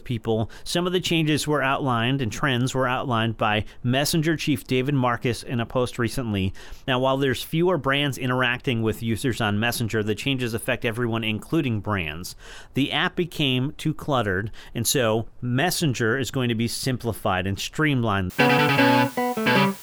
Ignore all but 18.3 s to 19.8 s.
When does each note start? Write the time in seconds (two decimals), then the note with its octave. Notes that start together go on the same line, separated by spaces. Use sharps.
18.39 C#3 B3
18.50 C#3
18.59 D3
18.69 C#3
18.78 B2 C#4
19.17 B3
19.37 A3
19.47 B2
19.55 C#3 G3